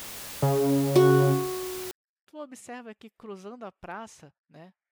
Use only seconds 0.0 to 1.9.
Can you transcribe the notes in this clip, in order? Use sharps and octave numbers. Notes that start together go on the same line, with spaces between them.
C#3
F#4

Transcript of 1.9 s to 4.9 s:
tu observa que cruzando a praça, né?